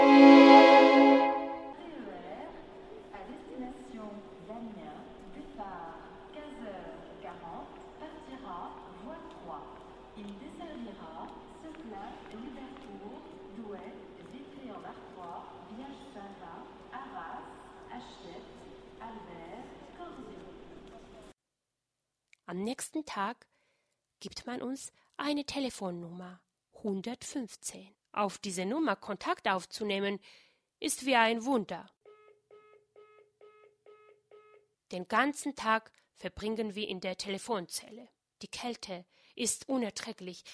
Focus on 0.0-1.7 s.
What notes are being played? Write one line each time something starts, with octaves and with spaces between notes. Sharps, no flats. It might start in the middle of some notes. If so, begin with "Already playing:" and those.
Already playing: C#4 E4 G#4 C5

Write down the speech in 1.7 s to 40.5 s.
TER à destination d'Amiens, départ 15h40, partira voie 3. Il desservira Seclin, Liverpool, Douai, Vitry-en-Artois, Liège-Saint-Va, Arras. Am nächsten Tag gibt man uns eine Telefonnummer 115. Auf diese Nummer Kontakt aufzunehmen, ist wie ein Wunder. Den ganzen Tag verbringen wir in der Telefonzelle. Die Kälte ist unerträglich,